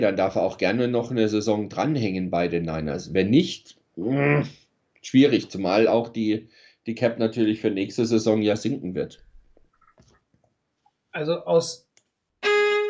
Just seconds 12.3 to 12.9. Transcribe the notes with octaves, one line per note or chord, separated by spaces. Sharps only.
G#4